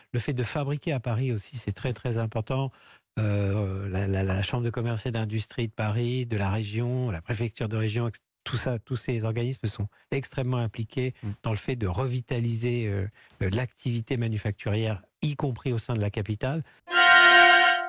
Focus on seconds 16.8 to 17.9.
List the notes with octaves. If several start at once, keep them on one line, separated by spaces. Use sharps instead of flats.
F4 E5 F#5 F6 G6 A#6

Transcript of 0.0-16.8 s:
Le, fait de fabriquer à Paris aussi, c'est très très important. Euh, la, la- la chambre de commerce et d'industrie de Paris, de la région, la préfecture de région, etc. tout ça, tous ces organismes sont extrêmement impliqués Mm. dans le fait de revitaliser euh, euh, l'activité manufacturière, y compris au sein de la capitale.